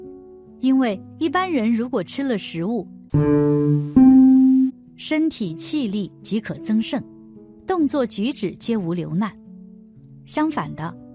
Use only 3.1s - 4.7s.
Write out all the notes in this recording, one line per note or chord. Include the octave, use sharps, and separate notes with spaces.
D3
C4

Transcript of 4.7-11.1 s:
身体气力即可增盛，动作举止皆无留难。相反的，